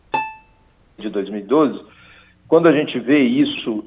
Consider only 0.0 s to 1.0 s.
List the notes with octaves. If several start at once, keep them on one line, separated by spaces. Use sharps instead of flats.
A5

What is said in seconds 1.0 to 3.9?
de 2012. Quando a gente vê isso